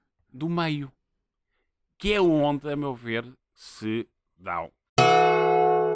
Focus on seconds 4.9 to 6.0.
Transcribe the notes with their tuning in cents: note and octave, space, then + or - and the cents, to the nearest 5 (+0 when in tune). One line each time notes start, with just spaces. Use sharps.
E3 +0 F#4 -30 A4 -40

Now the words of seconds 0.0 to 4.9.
do meio que é onde, a meu ver, se dão